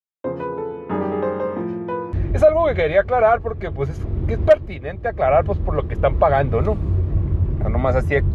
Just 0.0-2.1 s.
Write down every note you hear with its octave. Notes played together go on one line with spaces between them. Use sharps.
E2 C#3 F3 C5
B4
A4
F#2 D#3 G3 G#4
G4
G#4
C5
C5
A2 F3
B4